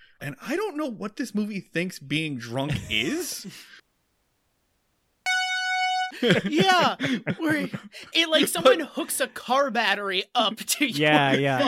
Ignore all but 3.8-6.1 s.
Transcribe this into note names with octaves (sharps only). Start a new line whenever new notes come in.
F#5